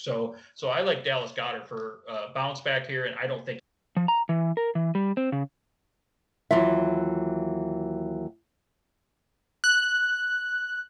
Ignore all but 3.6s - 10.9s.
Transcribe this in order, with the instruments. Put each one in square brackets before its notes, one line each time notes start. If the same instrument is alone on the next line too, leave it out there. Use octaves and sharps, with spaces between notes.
[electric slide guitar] F3
A#5
E3
A#4
E3
G3
C4
C#3
[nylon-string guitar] D#2 E3 F#3 F4 E5
[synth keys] F#6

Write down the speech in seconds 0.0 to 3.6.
So so I like Dallas Goedert for uh, bounce back here, and I don't think